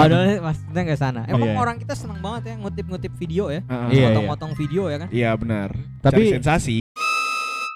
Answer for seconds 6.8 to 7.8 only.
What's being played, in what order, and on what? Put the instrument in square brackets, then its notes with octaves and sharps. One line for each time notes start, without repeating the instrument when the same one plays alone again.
[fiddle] D#6 E6